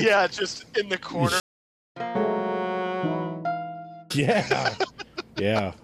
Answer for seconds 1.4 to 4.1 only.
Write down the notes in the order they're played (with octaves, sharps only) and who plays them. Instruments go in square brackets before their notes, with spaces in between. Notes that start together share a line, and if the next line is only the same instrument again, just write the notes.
[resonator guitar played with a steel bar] F3 A#3
[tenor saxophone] F#3 [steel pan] G#3 A3
[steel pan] E3 D#4 E4
[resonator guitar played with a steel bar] F5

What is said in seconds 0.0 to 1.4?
Yeah, just in the corner.